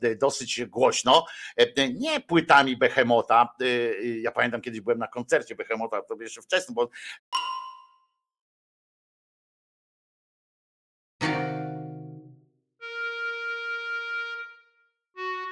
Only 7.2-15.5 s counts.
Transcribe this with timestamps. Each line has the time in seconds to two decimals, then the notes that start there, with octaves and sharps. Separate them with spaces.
7.33 B5 C6 F7
11.21 C3 D#3 F#4 D5 F5
12.81 A#4
15.16 F#4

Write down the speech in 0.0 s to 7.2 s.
dosyć głośno, nie płytami Behemota. Ja pamiętam kiedyś byłem na koncercie Behemota, to jeszcze wcześniej, bo,